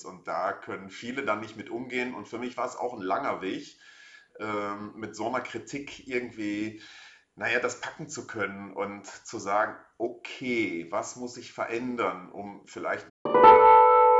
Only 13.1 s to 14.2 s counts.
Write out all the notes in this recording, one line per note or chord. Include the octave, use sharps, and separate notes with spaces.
D5
B4
A4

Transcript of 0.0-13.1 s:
Und da können viele dann nicht mit umgehen. Und für mich war es auch ein langer Weg, ähm, mit so einer Kritik irgendwie, naja, das packen zu können und zu sagen, okay, was muss ich verändern, um vielleicht